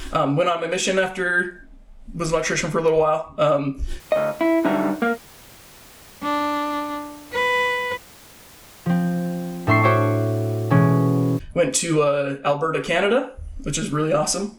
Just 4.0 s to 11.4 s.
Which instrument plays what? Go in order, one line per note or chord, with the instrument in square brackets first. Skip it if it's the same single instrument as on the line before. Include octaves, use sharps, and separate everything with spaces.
[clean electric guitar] D2 D#5
E4
D3 F#3 G3 D#4 E5 A#5
A#3 A#4
[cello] D4
B4
[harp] F3 C4
A2 D4 E5 C6 C#6 C7
F#4 C5 C#5 E5 D6
B2 E3 G#3 C#4